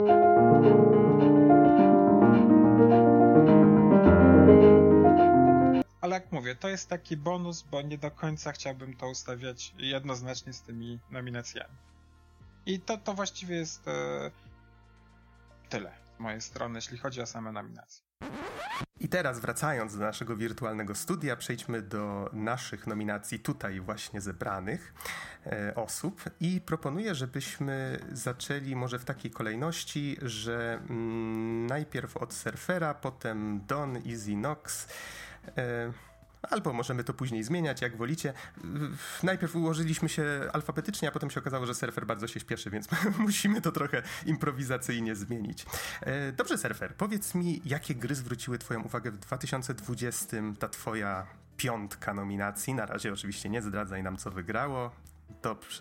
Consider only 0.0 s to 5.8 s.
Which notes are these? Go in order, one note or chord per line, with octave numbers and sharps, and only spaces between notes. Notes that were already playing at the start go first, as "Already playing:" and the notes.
Already playing: G#3
F4
F4
A#2
D3
G#3
D3
G#3
D3
D4
D4
F4
D4
G3
G3
G#2
A#2
A#2
D#4
A#2
A#3
F4
D4
F4
D#3
G#2
G#2
G#2
G3
F2
C4
D#3
G#3
G#3
G#3
D#4
F4
F4
C3
F4
C4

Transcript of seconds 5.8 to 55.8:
Ale jak mówię, to jest taki bonus, bo nie do końca chciałbym to ustawiać jednoznacznie z tymi nominacjami. I to, to właściwie jest e, tyle mojej strony, jeśli chodzi o same nominacje. I teraz wracając do naszego wirtualnego studia, przejdźmy do naszych nominacji tutaj właśnie zebranych e, osób i proponuję, żebyśmy zaczęli może w takiej kolejności, że mm, najpierw od Surfera, potem Don, Easy Nox. E, albo możemy to później zmieniać, jak wolicie. Najpierw ułożyliśmy się alfabetycznie, a potem się okazało, że surfer bardzo się śpieszy, więc musimy to trochę improwizacyjnie zmienić. E, dobrze, surfer, powiedz mi, jakie gry zwróciły Twoją uwagę w 2020, ta Twoja piątka nominacji. Na razie oczywiście nie zdradzaj nam, co wygrało. Do,